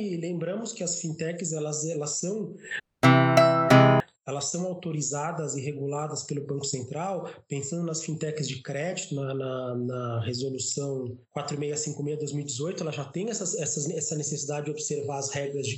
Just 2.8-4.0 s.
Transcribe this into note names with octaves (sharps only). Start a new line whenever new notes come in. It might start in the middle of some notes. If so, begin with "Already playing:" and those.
C3 E3
E5
C3 E3 G#3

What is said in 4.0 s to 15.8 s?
elas são autorizadas e reguladas pelo Banco Central, pensando nas fintechs de crédito, na, na, na resolução 4656-2018, ela já tem essas, essas, essa necessidade de observar as regras de